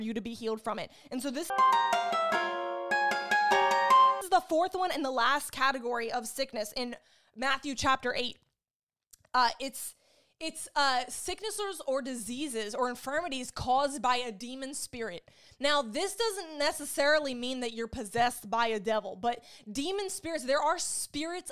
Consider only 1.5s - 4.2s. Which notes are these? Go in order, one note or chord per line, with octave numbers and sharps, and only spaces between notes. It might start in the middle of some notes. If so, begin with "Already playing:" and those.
Already playing: G4 C5
C6
A#5
F5
E5
F4 A#4 C#5 F5
G#5
F5
G#5
G4 C#5 A#5
A#5
C6